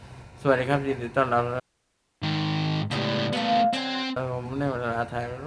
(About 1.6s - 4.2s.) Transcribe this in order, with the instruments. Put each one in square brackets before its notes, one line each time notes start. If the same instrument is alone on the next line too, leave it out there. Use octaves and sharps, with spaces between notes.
[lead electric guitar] G#2 D#3
[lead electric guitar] C#2 A2 [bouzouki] D3 G3 B3
[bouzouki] A#2 D3 F5 [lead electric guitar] A3 B3
[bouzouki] D3 F#3 G#5 [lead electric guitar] C4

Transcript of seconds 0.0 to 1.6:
สวัสดีครับยินดีต้อนรับ